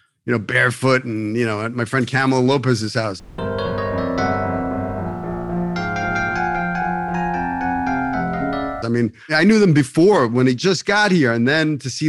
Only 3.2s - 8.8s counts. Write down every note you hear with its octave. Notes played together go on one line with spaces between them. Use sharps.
G1 A#4 C5
B4 C#5
G1
C#5 D#5
F2
D5 E5
G1 E5 F#5
F2
G1
A#1
A#1
F3
G#2 F5 G5
F5 G5
A#1
F5 G5
F3
F#5 G#5
F3 F5 G5
F#5 G#5
F3
F3
G#5 A#5
F2 G5 A5
F2 F#5 G#5
C3 F5 G5
F1 E5 F#5
D#5 F5
C#3
D5 E5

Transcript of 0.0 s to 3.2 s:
you know, barefoot, and you know, at my friend Camilo Lopez's house.